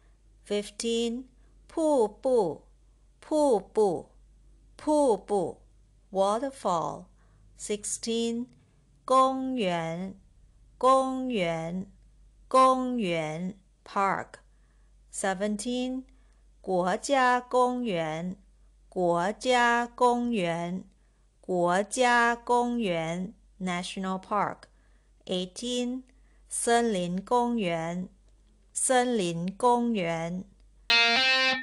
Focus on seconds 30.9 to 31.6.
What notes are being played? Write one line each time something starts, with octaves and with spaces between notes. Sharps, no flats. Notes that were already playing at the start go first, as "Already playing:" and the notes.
Already playing: A#3
C4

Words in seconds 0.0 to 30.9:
Fifteen 瀑布瀑布瀑布 waterfall. Sixteen 公园公园 公园 park. Seventeen 国家公园国家公园 国家公园 national park. Eighteen 森林公园森林公园